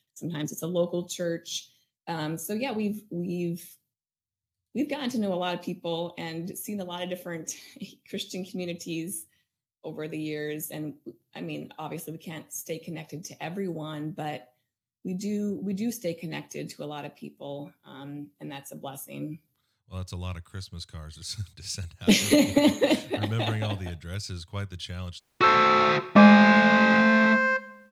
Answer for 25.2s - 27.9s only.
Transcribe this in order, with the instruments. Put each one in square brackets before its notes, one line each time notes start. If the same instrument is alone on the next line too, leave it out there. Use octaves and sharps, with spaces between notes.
[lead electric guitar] F#4 C5 [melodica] A4
[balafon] G#3 [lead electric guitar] A3 G#5 [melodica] C5